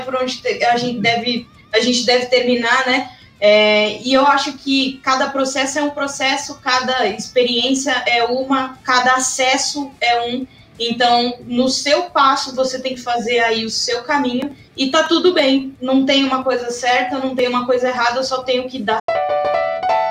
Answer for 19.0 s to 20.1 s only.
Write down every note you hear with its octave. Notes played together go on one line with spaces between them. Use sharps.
E5
D5 F#5
D5 F#5
D5 F#5
E5
F#5
E5 A5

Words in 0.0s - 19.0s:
por onde a gente deve, a gente deve terminar, né? É, e eu acho que cada processo é um processo, cada experiência é uma, cada acesso é um. Então, no seu passo, você tem que fazer aí o seu caminho e tá tudo bem. Não tem uma coisa certa, não tem uma coisa errada, só tem o que dá